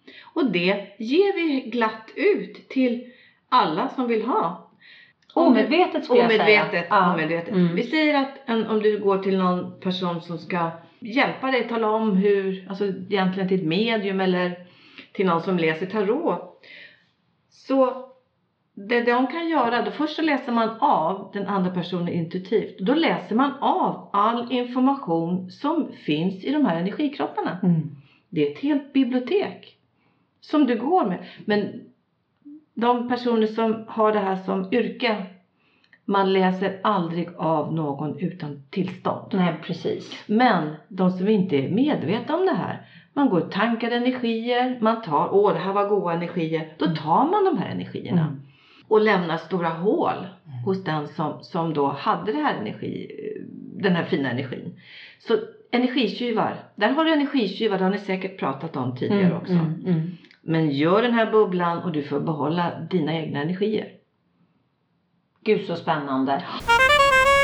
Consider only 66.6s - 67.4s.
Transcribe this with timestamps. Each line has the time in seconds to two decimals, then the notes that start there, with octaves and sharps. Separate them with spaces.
66.69 A#4
66.79 C5
66.89 D5
66.98 C#5
67.11 C5
67.25 C#5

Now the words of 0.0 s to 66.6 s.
Och det ger vi glatt ut till alla som vill ha. Omedvetet skulle jag säga. Omedvetet. Ja. omedvetet. Mm. Vi säger att en, om du går till någon person som ska hjälpa dig, tala om hur, alltså egentligen till ett medium eller till någon som läser tarot. Så det de kan göra, då först så läser man av den andra personen intuitivt. Då läser man av all information som finns i de här energikropparna. Mm. Det är ett helt bibliotek som du går med. Men de personer som har det här som yrke, man läser aldrig av någon utan tillstånd. Nej, precis. Men de som inte är medvetna om det här, man går och tankar energier, man tar, åh det här var goda energier, då tar man de här energierna Mm. och lämnar stora hål hos den som, som då hade det här energi, den här fina energin. Så energitjuvar, där har du energitjuvar, det har ni säkert pratat om tidigare Mm, också. mm, mm. Men gör den här bubblan och du får behålla dina egna energier. Gud så spännande.